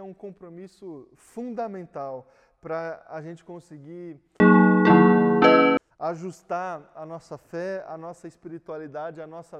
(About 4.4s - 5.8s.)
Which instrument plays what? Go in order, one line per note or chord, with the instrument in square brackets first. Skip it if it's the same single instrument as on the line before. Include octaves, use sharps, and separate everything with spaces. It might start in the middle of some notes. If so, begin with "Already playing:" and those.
Already playing: [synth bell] F#3 A#3 D#4 G#4
D#3 F#3 A#3 E4 G#4
C#4 E4 B4 D#5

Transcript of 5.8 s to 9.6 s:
ajustar a nossa fé, a nossa espiritualidade, a nossa